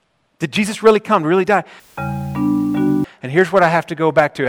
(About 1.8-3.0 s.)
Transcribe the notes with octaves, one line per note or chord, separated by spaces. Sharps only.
E2 C#3 G3
G3 B3 D4
D3 G3 B3 D4 F#4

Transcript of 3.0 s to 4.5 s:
And here's what I have to go back to.